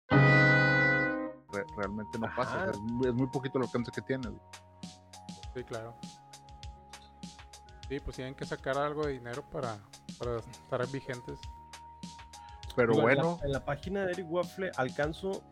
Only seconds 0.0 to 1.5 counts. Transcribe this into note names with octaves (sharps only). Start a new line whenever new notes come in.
B1 C#3 C4 D#4 B4 D#5